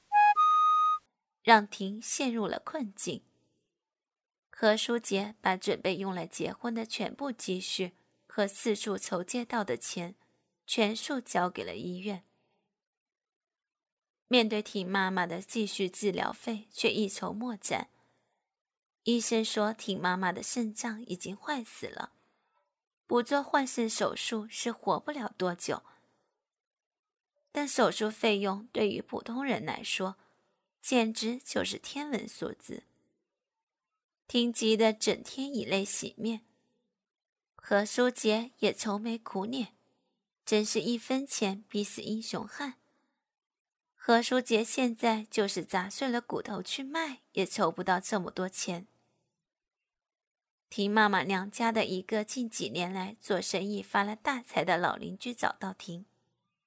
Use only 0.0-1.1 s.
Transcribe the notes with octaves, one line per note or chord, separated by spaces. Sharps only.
G#5
D#6